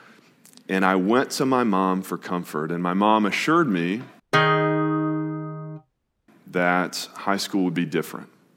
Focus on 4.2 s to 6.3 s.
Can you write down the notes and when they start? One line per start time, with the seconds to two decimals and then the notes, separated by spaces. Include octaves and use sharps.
4.33 D#3 D#4 G#4